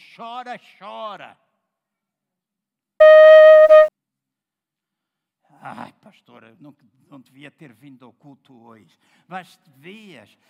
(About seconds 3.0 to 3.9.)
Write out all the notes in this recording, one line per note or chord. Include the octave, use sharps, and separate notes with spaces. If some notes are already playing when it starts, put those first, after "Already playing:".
Already playing: D#5
D#5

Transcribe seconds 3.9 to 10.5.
Ai, pastora, não, não devia ter vindo ao culto hoje. Mas devias.